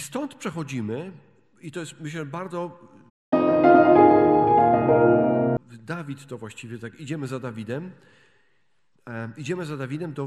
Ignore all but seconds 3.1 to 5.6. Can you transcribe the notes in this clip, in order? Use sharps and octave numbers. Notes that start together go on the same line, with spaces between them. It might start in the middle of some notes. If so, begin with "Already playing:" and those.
F2 D#4 D#5
D#3
D#3 F4 F5
D#4 D#5
D#3
F4 F5
D#2 G#4 G#5
D#2
D#3
D#2
G#5
A#2 F4 F5
C2 D#4 D#5
A#2 A#4
A#2
C3
C3